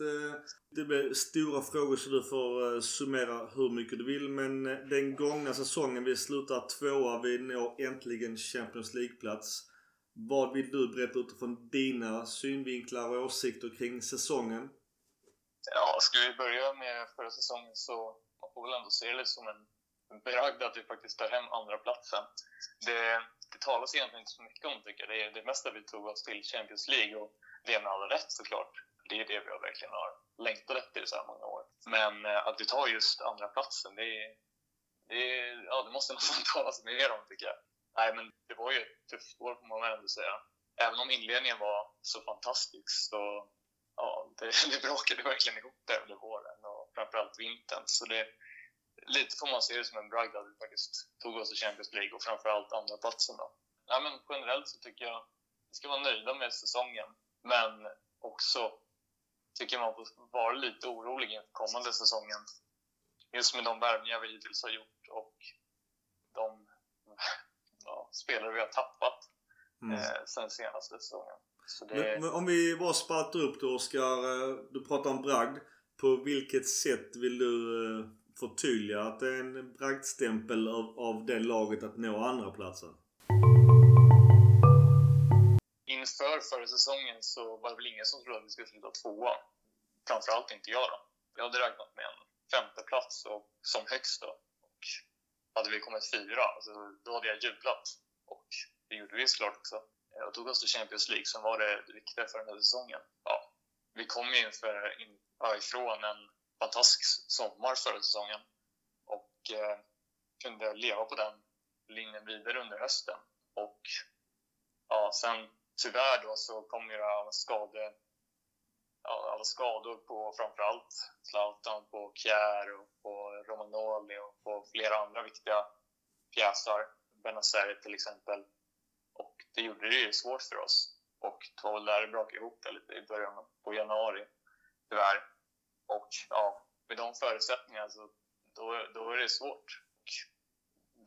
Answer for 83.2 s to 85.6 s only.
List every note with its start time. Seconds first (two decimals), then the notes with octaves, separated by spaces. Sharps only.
83.30 G#2
83.43 B2
83.56 G#2
83.70 B2
83.83 G#2
83.97 B2
84.11 G#2
84.30 G#2
84.63 C#3
85.31 G#2